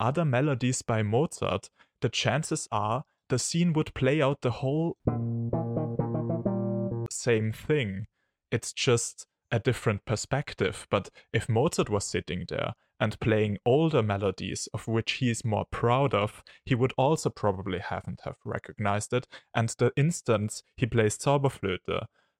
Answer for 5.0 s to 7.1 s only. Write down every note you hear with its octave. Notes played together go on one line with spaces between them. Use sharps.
A#2 D3
A#2 E3
D#3
A#2 D3
D#3
E3
A#2 G3
A#2